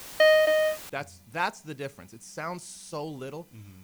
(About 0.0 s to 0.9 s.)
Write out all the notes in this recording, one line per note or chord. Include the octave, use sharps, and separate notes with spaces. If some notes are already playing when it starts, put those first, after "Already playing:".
D#5
D#5